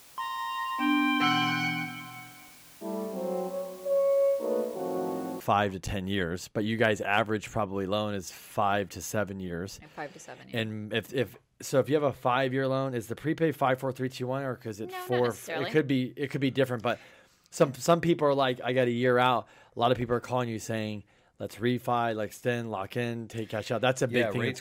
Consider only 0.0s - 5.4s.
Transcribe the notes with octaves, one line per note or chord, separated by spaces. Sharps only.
A#5 C6
B3 D4 G5
B2 E3 F#5 E6
G3 A3 E4
F#3 C4
C#5
C#5
A3 A#3 D#4 F#4 A4 B4
A2 D#3 F3 F#3 C4 F#4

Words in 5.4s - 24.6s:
five to ten years, but you guys average probably loan is five to seven years. Five to seven. yeah. And if if so, if you have a five year loan, is the prepay five four three two one, or because it's No, four? It could be it could be different, but some some people are like, I got a year out. A lot of people are calling you saying, let's refi, like extend, lock in, take cash out. That's a big yeah, thing rate- that's